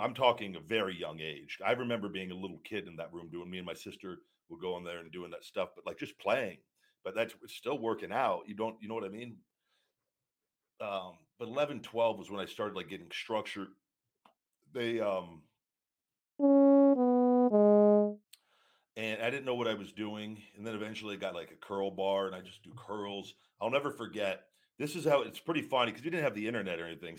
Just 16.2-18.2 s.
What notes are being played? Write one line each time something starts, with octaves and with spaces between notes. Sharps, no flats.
C#4
B3
G#3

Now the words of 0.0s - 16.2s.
I'm talking a very young age. I remember being a little kid in that room doing. Me and my sister would go in there and doing that stuff, but like just playing but that's still working out. You don't, you know what I mean? Um, but 11, 12 was when I started like getting structured. They, um,